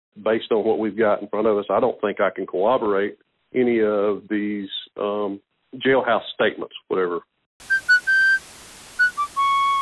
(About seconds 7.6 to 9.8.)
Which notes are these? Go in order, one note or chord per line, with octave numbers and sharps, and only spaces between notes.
G6
F#6
G6
F#6
D6
C#6